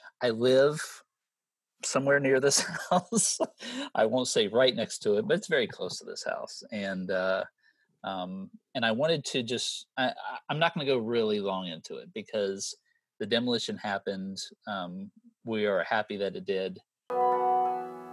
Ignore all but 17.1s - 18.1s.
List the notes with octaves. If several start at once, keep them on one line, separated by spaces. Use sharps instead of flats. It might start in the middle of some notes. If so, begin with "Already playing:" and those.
Already playing: F#2 E3 B3 E5 G#5
B5
F#5 A5
E5 G#5